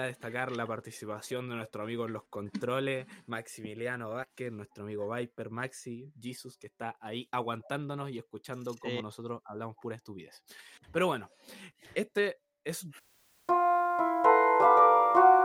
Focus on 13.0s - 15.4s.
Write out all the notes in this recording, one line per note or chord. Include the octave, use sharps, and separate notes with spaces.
F4
E4
A4 B4 A#5 C6
G3 F5 B5
A#4 D5
F4 F#4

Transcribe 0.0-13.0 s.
destacar la participación de nuestro amigo en los controles, Maximiliano Vázquez, nuestro amigo Viper Maxi, Jesus, que está ahí aguantándonos y escuchando como Sí. nosotros hablamos pura estupidez. Pero bueno, este es